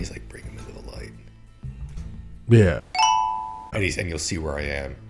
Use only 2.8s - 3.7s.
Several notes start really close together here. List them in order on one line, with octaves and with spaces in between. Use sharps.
F#5 A5 B5